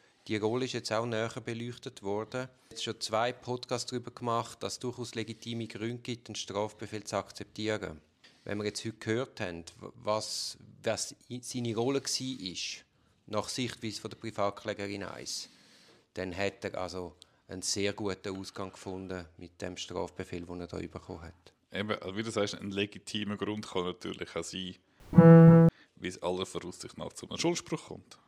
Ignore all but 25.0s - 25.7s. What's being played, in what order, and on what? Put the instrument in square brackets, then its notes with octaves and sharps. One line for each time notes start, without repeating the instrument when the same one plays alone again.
[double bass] E3